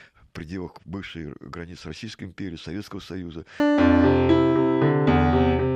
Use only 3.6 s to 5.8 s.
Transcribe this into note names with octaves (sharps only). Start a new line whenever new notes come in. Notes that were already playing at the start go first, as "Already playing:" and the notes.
Already playing: D4
F2
C3
E4
C3
D3
E2
C3
C3